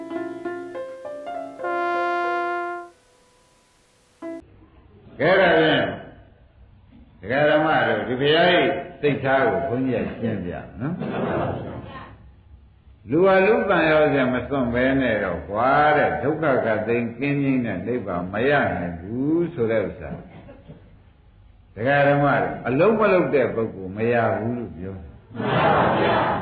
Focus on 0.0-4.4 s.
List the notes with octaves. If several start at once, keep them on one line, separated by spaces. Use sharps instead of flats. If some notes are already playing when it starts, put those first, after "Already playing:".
Already playing: E4 F4
E4
F4
F4
C5
D5
F5
E5
C5
F4 D5
C5
B4
E4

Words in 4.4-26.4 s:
ကဲဒါဖြင့်ဒကာဓမ္မတို့ဒီဘုရားကြီးသိက္ခာကိုဘုန်းကြီးရှင်းပြနော်လူဟာလူတန်ရောစမစွန့်ပဲနဲ့တော့ကွာတဲ့ဒုက္ခကသိင်ကင်းခြင်းနဲ့နိဗ္ဗာန်မရနိုင်ဘူးဆိုတဲ့ဥစ္စာတရားဓမ္မအလုံးမလုံးတဲ့ပုဂ္ဂိုလ်မရဘူးလို့ပြောမှန်ပါဗျာ